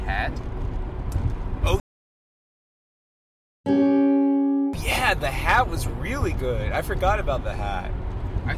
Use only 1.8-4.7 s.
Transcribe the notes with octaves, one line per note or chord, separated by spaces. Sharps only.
C#4 G4